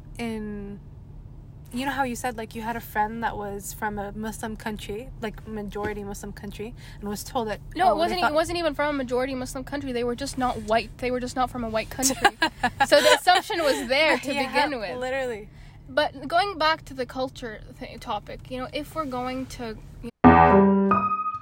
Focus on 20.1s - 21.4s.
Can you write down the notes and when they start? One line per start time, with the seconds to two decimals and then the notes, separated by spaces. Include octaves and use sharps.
20.24 E2
20.51 G3
20.91 D#6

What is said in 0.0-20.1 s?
in you know how you said like you had a friend that was from a Muslim country, like majority Muslim country, and was told that No, oh, it wasn't. thought- It wasn't even from a majority Muslim country. They were just not white. They were just not from a white country. so the assumption was there to Yeah, begin with. Literally. But going back to the culture th- topic, you know, if we're going to, you